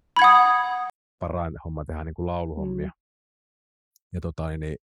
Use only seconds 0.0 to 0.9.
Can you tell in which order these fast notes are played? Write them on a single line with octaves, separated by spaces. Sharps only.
B5 G#6 F#5 D#6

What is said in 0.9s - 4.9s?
parain homma tehdä niin kuin lauluhommia. Mm. Ja tota, niin, niin,